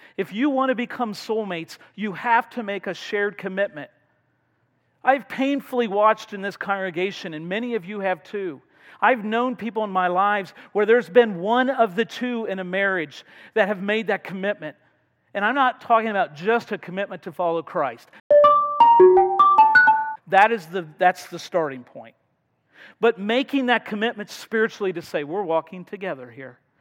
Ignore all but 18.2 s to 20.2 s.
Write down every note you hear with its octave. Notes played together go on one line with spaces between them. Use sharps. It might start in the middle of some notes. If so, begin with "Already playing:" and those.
D5
D6
A#5
F#4
G5
D6
A5
F#6
A5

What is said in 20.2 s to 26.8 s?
That is the, that's the starting point. But making that commitment spiritually to say, we're walking together here.